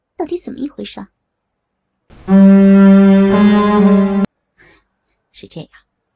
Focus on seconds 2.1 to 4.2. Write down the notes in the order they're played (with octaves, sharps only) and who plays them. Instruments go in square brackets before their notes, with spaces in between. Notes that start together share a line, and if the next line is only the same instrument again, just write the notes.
[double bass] G3
G#3
G3